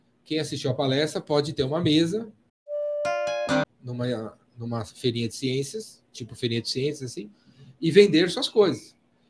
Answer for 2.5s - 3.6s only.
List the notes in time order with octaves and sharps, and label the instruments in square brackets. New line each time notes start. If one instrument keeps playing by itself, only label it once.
[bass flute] D5
[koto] F4
G#5
[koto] D#3 G3 D4 [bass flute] C4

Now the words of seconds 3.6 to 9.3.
numa, numa feirinha de ciências, tipo feirinha de ciências, assim, e vender suas coisas.